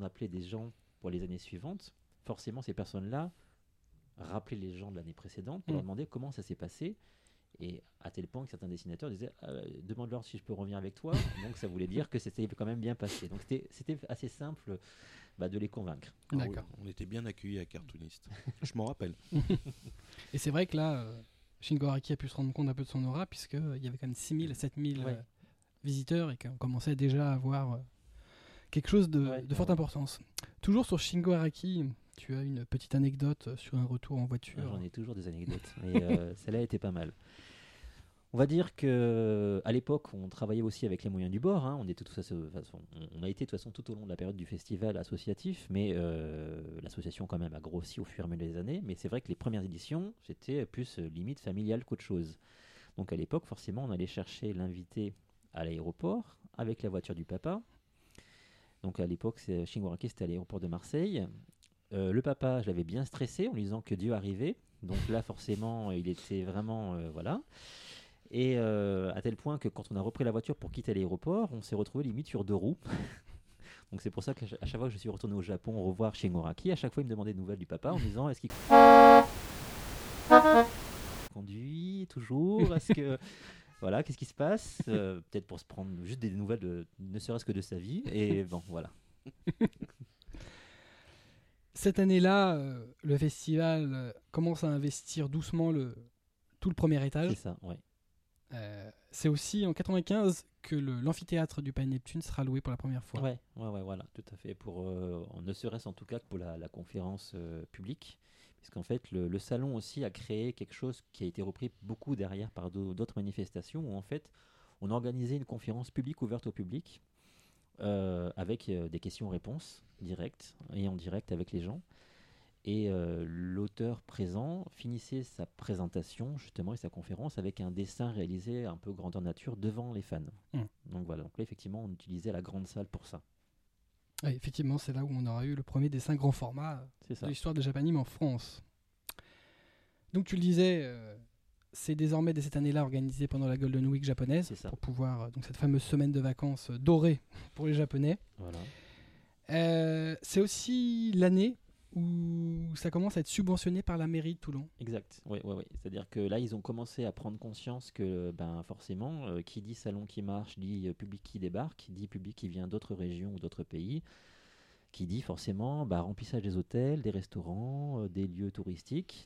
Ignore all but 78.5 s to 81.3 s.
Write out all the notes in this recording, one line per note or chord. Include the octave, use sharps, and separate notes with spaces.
A#3 C#4
B3 D#4
D#4
A#3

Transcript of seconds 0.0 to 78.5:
appelait des gens pour les années suivantes, forcément, ces personnes-là rappelaient les gens de l'année précédente pour leur demander comment ça s'est passé. Et à tel point que certains dessinateurs disaient Euh, Demande-leur si je peux revenir avec toi. Donc ça voulait dire que c'était quand même bien passé. Donc c'était- c'était assez simple bah, de les convaincre. D'accord. On était bien accueillis à Cartoonist. Je m'en rappelle. Et c'est vrai que là, euh, Shingo Araki a pu se rendre compte un peu de son aura, puisqu'il y avait quand même 6000 à 7000 Ouais. euh, visiteurs et qu'on commençait déjà à avoir euh, quelque chose de, Ouais, de forte ouais. importance. Toujours sur Shingo Araki, tu as une petite anecdote sur un retour en voiture. Ah, J'en ai toujours des anecdotes, mais euh, celle-là était pas mal. On va dire que à l'époque, on travaillait aussi avec les moyens du bord. hein. On, était façon- façon- on- a été de toute façon tout au long de la période du festival associatif, mais euh, l'association quand même a grossi au fur et à mesure des années. Mais c'est vrai que les premières éditions, c'était plus euh, limite familial qu'autre chose. Donc à l'époque, forcément, on allait chercher l'invité à l'aéroport avec la voiture du papa. Donc à l'époque, c'est- Shingo Araki, c'était à l'aéroport de Marseille. Euh, le papa, je l'avais bien stressé en lui disant que Dieu arrivait. Donc là, forcément, il était vraiment. euh, voilà. Et euh, à tel point que quand on a repris la voiture pour quitter l'aéroport, on s'est retrouvé limite sur deux roues. Donc c'est pour ça qu'à chaque fois que je suis retourné au Japon revoir Shingoraki, à chaque fois il me demandait des nouvelles du papa en me disant est-ce qu'il